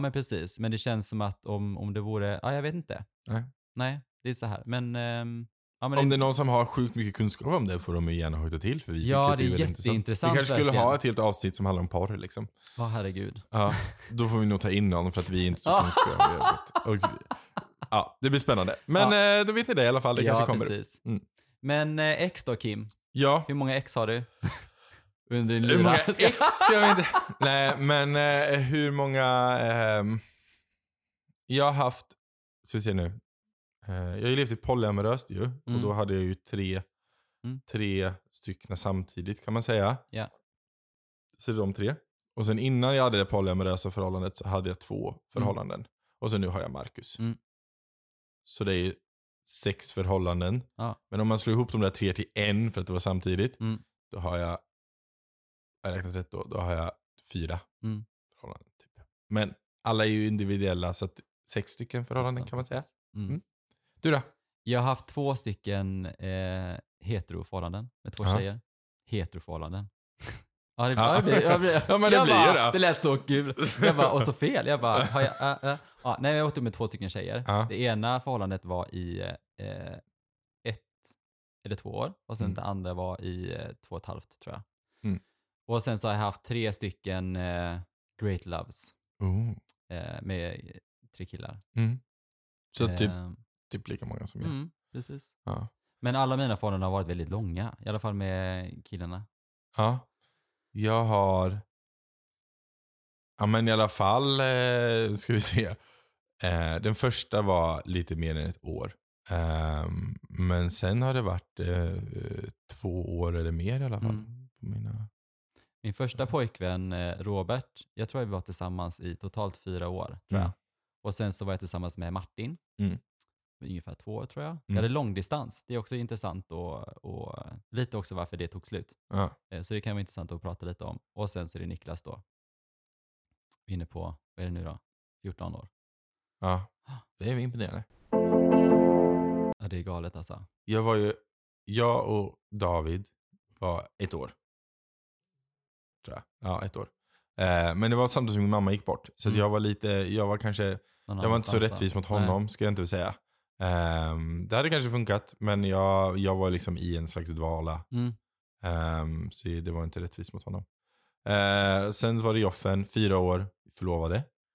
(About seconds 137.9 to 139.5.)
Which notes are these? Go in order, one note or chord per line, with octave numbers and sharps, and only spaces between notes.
F2 A3 C4
A3 C4
A3 C4
F3 A3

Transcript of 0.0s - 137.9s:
men precis. Men det känns som att om, om det vore, ja jag vet inte. Nej. Nej, det är så här. Men, ehm, ja, men Om det är någon som har sjukt mycket kunskap om det får de ju gärna hojta till. För vi Ja, det är väldigt jätteintressant Vi kanske skulle verkligen. ha ett helt avsnitt som handlar om porr liksom. Ja, herregud. Ja, då får vi nog ta in någon för att vi är inte så Ja. kunskapiga. Ja, det blir spännande. Men eh, då vet ni det i alla fall. Det ja, kanske kommer. precis. Mm. Men eh, X då Kim? Ja, Hur många X har du? Under din hur lyra? många ex? Jag inte. Nej, men eh, hur många... ehm, Jag har haft, ska vi se nu. Eh, jag har ju levt i polyamoröst ju. Och Mm. då hade jag ju tre, Mm. tre stycken samtidigt kan man säga. Ja. Så det är de tre. Och sen innan jag hade det polyamorösa förhållandet så hade jag två förhållanden. Och så nu har jag Marcus. Mm. Så det är ju sex förhållanden. Ja. Men om man slår ihop de där tre till en för att det var samtidigt, Mm. då har jag, jag räknat rätt då, då har jag fyra Mm. förhållanden. Typ. Men alla är ju individuella, så att sex stycken förhållanden kan man säga. Mm. Du då? Jag har haft två stycken eh, heteroförhållanden med två Ja. tjejer. Heteroförhållanden. Ja, det, Ja. ja. det, blir- jag blir- Ja, men det jag blir bara, ju det. Det lät så kul. Jag bara, och så fel. Jag bara, har jag, äh, äh. Ja, nej, jag åkte med två stycken tjejer. Ja. Det ena förhållandet var i eh, ett eller två år och sen Mm. det andra var i eh, två och ett halvt tror jag. Mm. Och sen så har jag haft tre stycken eh, Great Loves Oh. eh, med tre killar. Mm. Så typ, Eh, typ lika många som jag. mm, precis. Ja. Men alla mina förhållanden har varit väldigt långa, i alla fall med killarna. ja. Jag har... Ja men i alla fall, eh, ska vi se. Eh, den första var lite mer än ett år. Ehm, men sen har det varit eh, två år eller mer i alla fall. Mm. På mina... Min första pojkvän, eh, Robert, jag tror vi var tillsammans i totalt fyra år. Tror jag. Mm. Och sen så var jag tillsammans med Martin, Mm. Ungefär två år tror jag. Jag Mm. hade långdistans, det är också intressant och, och lite också varför det tog slut. Ja. Eh, Så det kan vara intressant att prata lite om. Och sen så är det Niklas då, inne på, vad är det nu då, 14 år. ja, det är imponerande.